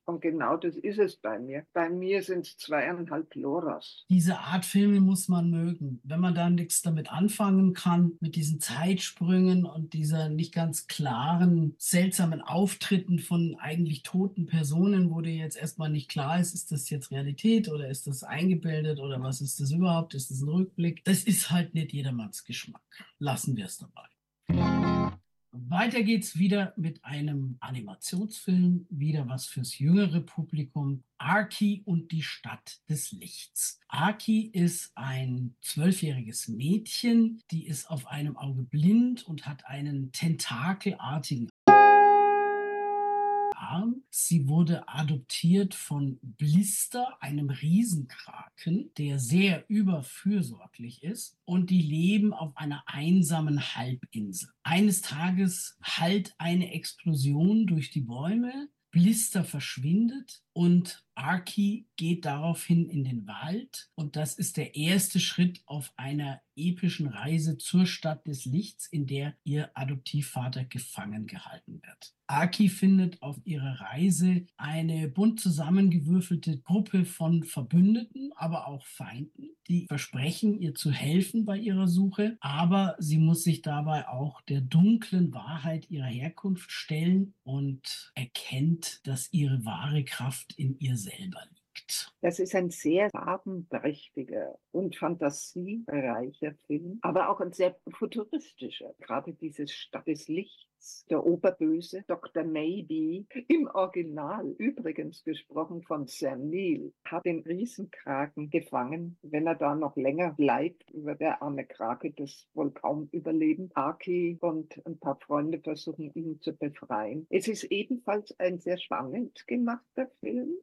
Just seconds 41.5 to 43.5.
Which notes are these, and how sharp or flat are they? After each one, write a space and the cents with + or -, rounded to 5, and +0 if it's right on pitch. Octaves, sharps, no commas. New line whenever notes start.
G#4 -25